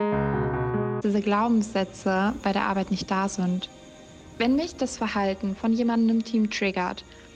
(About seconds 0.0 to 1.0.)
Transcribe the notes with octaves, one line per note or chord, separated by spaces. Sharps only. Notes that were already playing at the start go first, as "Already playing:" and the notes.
Already playing: G#3 A#5
C#2
B2
B2
G#3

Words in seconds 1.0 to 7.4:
diese Glaubenssätze bei der Arbeit nicht da sind. Wenn mich das Verhalten von jemandem im Team triggert